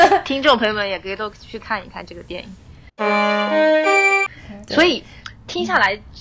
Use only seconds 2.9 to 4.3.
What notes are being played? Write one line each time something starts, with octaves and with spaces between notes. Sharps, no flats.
G#3 D5
D#4
G4 D7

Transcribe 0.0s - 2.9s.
听众朋友们，也可以都去看一看这个电影。